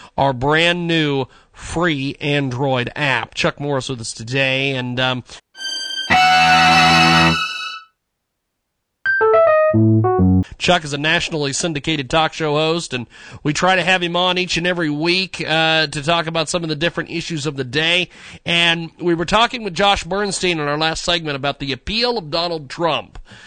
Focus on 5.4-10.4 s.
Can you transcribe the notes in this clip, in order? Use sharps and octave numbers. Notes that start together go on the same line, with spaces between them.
G6
E2 F#5 E6 F#6
G6
A4
E5
D#5
A2
F#4
F#2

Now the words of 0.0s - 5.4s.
our brand new free Android app. Chuck Morris with us today, and um,